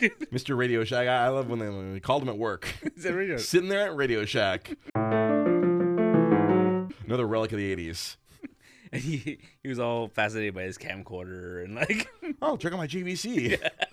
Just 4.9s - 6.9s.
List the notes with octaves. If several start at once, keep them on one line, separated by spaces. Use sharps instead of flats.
A2
A3
D4
F3
F3
F3
A3
E3
G#2
F#3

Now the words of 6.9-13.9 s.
another relic of the '80s. And he he was all fascinated by his camcorder and like, Oh, check out my GVC.